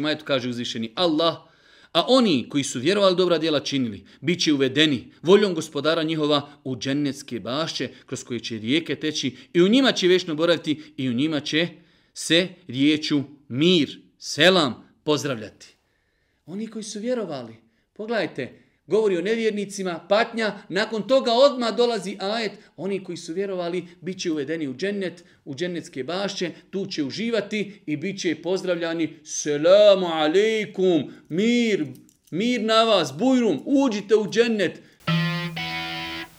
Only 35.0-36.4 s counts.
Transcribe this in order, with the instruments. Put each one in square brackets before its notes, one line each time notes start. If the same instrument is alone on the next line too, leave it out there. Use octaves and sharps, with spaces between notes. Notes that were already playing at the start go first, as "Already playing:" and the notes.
[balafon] E3 [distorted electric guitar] F3
[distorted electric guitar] E4 F#5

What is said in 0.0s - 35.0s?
majetu kaže uzvišeni Allah, a oni koji su vjerovali dobra djela činili, bit će uvedeni voljom gospodara njihova u džennetske bašće kroz koje će rijeke teći i u njima će vječno boraviti i u njima će se riječu mir, selam pozdravljati. Oni koji su vjerovali, pogledajte, govori o nevjernicima, patnja, nakon toga odma dolazi ajet, oni koji su vjerovali bit će uvedeni u džennet, u džennetske bašće, tu će uživati i bit će pozdravljani, selamu alaikum, mir, mir na vas, bujrum, uđite u džennet,